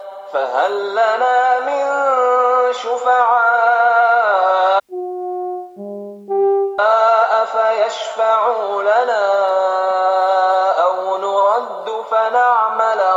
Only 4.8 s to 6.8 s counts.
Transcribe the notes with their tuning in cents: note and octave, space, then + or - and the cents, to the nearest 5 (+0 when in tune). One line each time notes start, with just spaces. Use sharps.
F#4 -40
G#3 -40
G4 +15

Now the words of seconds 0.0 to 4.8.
فهل لنا من شفعاء